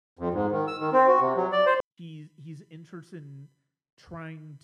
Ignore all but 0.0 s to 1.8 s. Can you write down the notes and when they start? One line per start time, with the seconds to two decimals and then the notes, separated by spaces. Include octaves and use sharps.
0.19 F2
0.34 G#2
0.51 D#3
0.67 E6
0.80 D#3
0.93 C4
1.07 F#4
1.20 C3
1.36 F#3
1.52 D5
1.66 C5